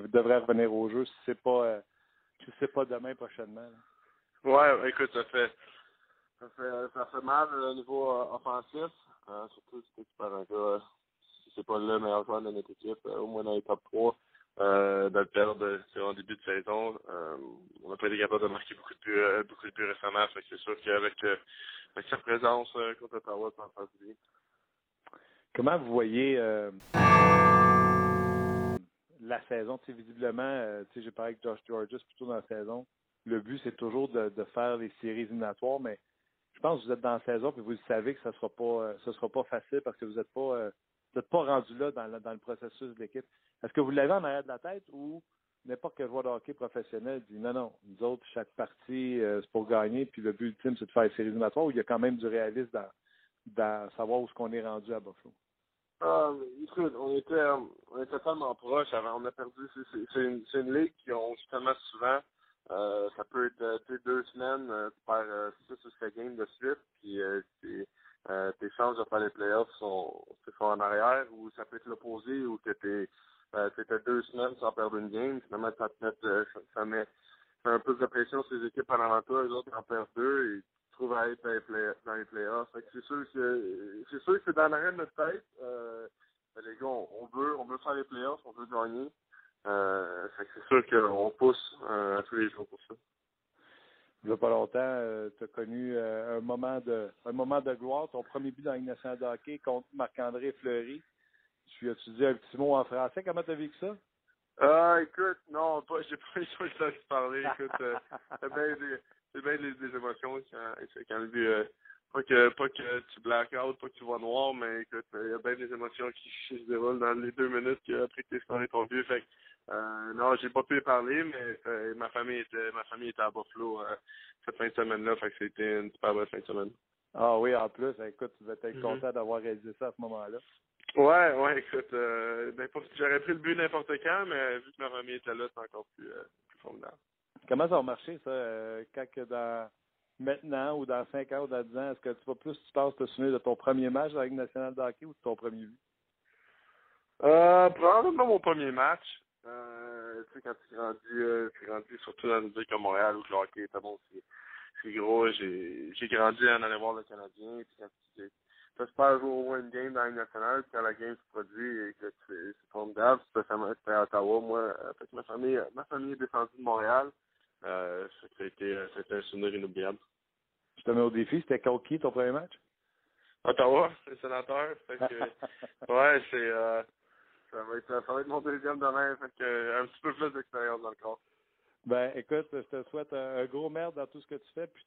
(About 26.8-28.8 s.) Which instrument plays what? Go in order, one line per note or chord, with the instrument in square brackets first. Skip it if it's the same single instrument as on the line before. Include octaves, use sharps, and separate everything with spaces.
[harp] A#1 F#2 B2 [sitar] D3 E3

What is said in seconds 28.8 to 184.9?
la saison? Tu sais, visiblement, sais, j'ai parlé avec Josh Georges plutôt dans la saison. Le but, c'est toujours de, faire les séries éliminatoires, mais je pense que vous êtes dans la saison et vous savez que ça sera euh, sera pas facile parce que vous n'êtes pas euh, pas rendu là dans, le processus de l'équipe. Est-ce que vous l'avez en arrière de la tête ou n'importe quel joueur de hockey professionnel dit non, non, nous autres, chaque partie, euh, c'est pour gagner, puis le but ultime, c'est de faire les séries éliminatoires, où il y a quand même du réalisme dans, dans savoir où est-ce qu'on est rendu à Buffalo? Euh, écoute, on était, on était tellement proche avant, on a perdu, c'est une, une ligue qui ont justement souvent. Euh, ça peut être euh, deux semaines, euh, faire euh, six ou sept games de suite, puis tes, chances de faire les playoffs sont, sont en arrière, ou ça peut être l'opposé, ou que t'es t'étais deux semaines sans perdre une game, finalement ça te met, ça, ça, met un peu de pression sur les équipes en avant toi, les autres en perdent deux, et tu trouves à être dans les, play dans les playoffs. c'est sûr que c'est sûr que c'est dans l'arène de notre tête. Euh, les gars, on, veut, on veut faire les playoffs, on veut gagner. Euh, c'est sûr qu'on pousse euh, tous les jours pour ça. Il n'y a pas longtemps, tu as connu un moment de un moment de gloire, ton premier but dans la nationale de hockey contre Marc-André Fleury. Tu as dit un petit mot en français? Comment tu as vécu ça? Ah, écoute, non, pas, j'ai pas eu le temps de parler. Écoute, euh, c'est bien des, des émotions quand, quand le but, euh, pas que, pas que tu black out, pas que tu vois noir, mais écoute, il y a bien des émotions qui, se déroulent dans les deux minutes après que tu scoré ton but. Fait euh, non, j'ai pas pu parler, mais euh, ma famille était, ma famille était à Buffalo euh, cette fin de semaine-là, fait que c'était une super belle fin de semaine. Ah oui, en plus, écoute, tu vas être mm-hmm. content d'avoir réalisé ça à ce moment-là. Ouais, ouais, écoute, euh, j'aurais pris le but n'importe quand, mais vu que ma famille était là, c'est encore plus, euh, plus formidable. Comment ça va marcher, ça, euh, quand que dans maintenant ou dans 5 ans ou dans 10 ans, est-ce que tu vas plus tu penses te souvenir de ton premier match avec la nationale de hockey ou de ton premier but? Euh, probablement mon premier match. Euh, tu sais, quand tu grandis, euh, tu grandis surtout dans une ville comme Montréal où le hockey est bon, c'est gros. J'ai grandi en allant voir le Canadien, puis quand tu j'espère jouer au moins game dans la nationale, quand la game se produit et que c'est formidable, spécialement à Ottawa. Moi, euh, fait ma famille, ma famille est descendue de Montréal. Euh, c'était, c'était un souvenir inoubliable. Je te mets au défi, c'était contre qui ton premier match? Ottawa, les sénateurs. Fait que, ouais, c'est, euh, ça va être, ça va être mon deuxième demain. Fait que, un petit peu plus d'expérience dans le corps. Ben, écoute, je te souhaite un, gros merde dans tout ce que tu fais, puis